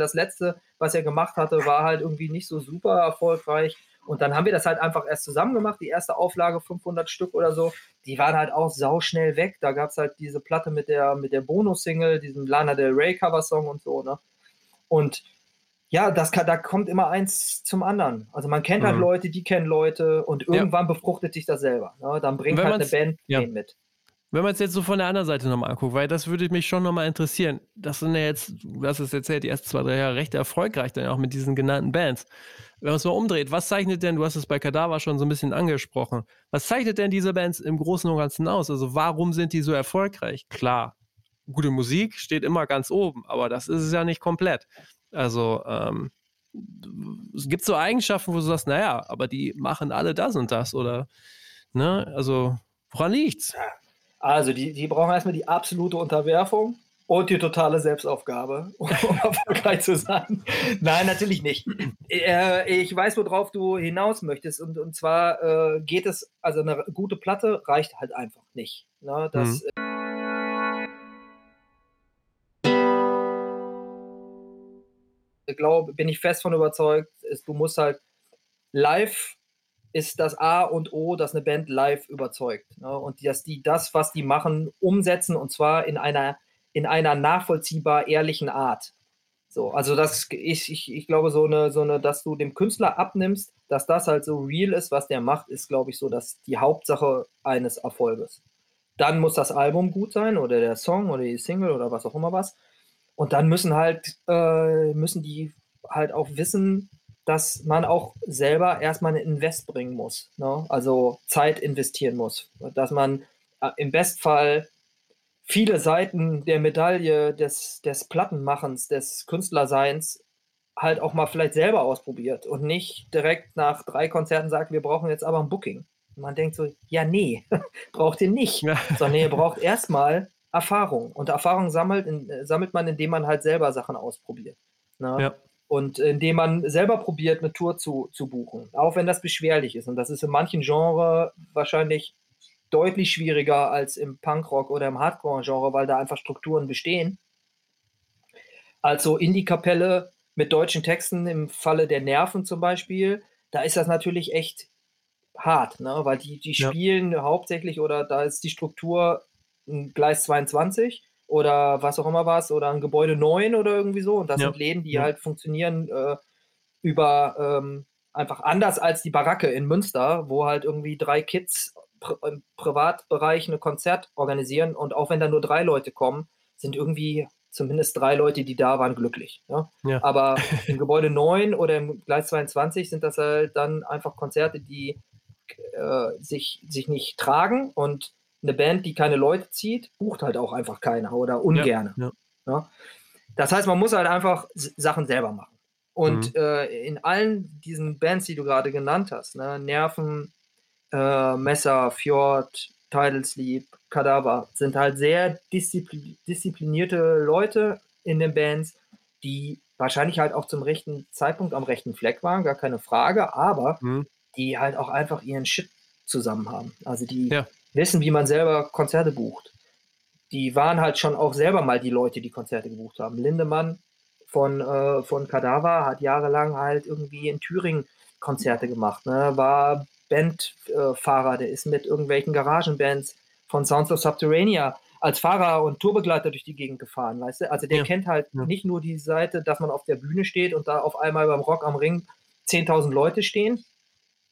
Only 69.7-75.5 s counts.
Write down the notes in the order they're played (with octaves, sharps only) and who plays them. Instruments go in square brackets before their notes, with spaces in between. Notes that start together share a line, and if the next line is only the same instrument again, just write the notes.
[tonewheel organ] A3 C#4 B4
[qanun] G3 B3 E5 B5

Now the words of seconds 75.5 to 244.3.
äh, glaube bin ich fest von überzeugt. Ist, du musst halt live ist das A und O, dass eine Band live überzeugt. Ne? Und dass die das, was die machen, umsetzen und zwar in einer, in einer nachvollziehbar ehrlichen Art. So, also das ich, ich, ich glaube, so eine, so eine, dass du dem Künstler abnimmst, dass das halt so real ist, was der macht, ist, glaube ich, so dass die Hauptsache eines Erfolges. Dann muss das Album gut sein oder der Song oder die Single oder was auch immer was. Und dann müssen halt, äh, müssen die halt auch wissen, dass man auch selber erstmal ein Invest bringen muss. Ne? Also Zeit investieren muss. Dass man äh, im Bestfall viele Seiten der Medaille des, des Plattenmachens, des Künstlerseins halt auch mal vielleicht selber ausprobiert und nicht direkt nach drei Konzerten sagt, wir brauchen jetzt aber ein Booking. Und man denkt so, ja, nee, braucht ihr nicht, ja. sondern ihr braucht erstmal Erfahrung. Und Erfahrung sammelt, in, sammelt man, indem man halt selber Sachen ausprobiert. Ne? Ja. Und indem man selber probiert, eine Tour zu, zu buchen. Auch wenn das beschwerlich ist. Und das ist in manchen Genres wahrscheinlich deutlich schwieriger als im Punkrock oder im Hardcore-Genre, weil da einfach Strukturen bestehen. Also Indie-Kapelle mit deutschen Texten im Falle der Nerven zum Beispiel, da ist das natürlich echt hart, ne? weil die, die spielen ja. hauptsächlich oder da ist die Struktur ein Gleis 22 oder was auch immer was oder ein Gebäude 9 oder irgendwie so und das ja. sind Läden, die ja. halt funktionieren äh, über ähm, einfach anders als die Baracke in Münster, wo halt irgendwie drei Kids im Privatbereich ein Konzert organisieren und auch wenn da nur drei Leute kommen, sind irgendwie zumindest drei Leute, die da waren, glücklich. Ja? ja. Aber im Gebäude 9 oder im Gleis 22 sind das halt dann einfach Konzerte, die äh, sich, sich nicht tragen und eine Band, die keine Leute zieht, bucht halt auch einfach keiner oder ungerne. Ja, ja. Das heißt, man muss halt einfach Sachen selber machen. Und mhm. äh, in allen diesen Bands, die du gerade genannt hast, ne, Nerven, äh, Messer, Fjord, Tidal Sleep, Kadaver, sind halt sehr diszipli disziplinierte Leute in den Bands, die wahrscheinlich halt auch zum rechten Zeitpunkt am rechten Fleck waren, gar keine Frage, aber mhm. die halt auch einfach ihren Shit zusammen haben. Also die ja. wissen, wie man selber Konzerte bucht. Die waren halt schon auch selber mal die Leute, die Konzerte gebucht haben. Lindemann von, äh, von Kadaver hat jahrelang halt irgendwie in Thüringen Konzerte gemacht, ne? war Bandfahrer, der ist mit irgendwelchen Garagenbands von Sounds of Subterranea als Fahrer und Tourbegleiter durch die Gegend gefahren, weißt du? Also der ja. kennt halt ja. nicht nur die Seite, dass man auf der Bühne steht und da auf einmal beim Rock am Ring 10.000 Leute stehen,